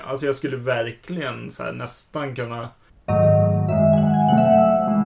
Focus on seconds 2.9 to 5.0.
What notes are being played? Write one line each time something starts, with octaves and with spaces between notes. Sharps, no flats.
G#2 D#3 F#3 A3 D#5
F#2 D#3 G#3 E5
G#5
F#5
G#5
C3 F#3 A3 F#5
E5
F#5
E6
E3 G#3